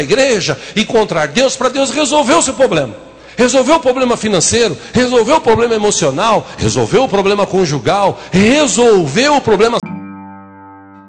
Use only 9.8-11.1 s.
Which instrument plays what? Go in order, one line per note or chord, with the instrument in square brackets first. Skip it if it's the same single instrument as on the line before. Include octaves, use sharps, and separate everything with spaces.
[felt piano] G2 D7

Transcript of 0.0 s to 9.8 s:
a igreja, encontrar Deus, para Deus resolver o seu problema resolveu o problema financeiro, resolveu o problema emocional, resolveu o problema conjugal, resolveu o problema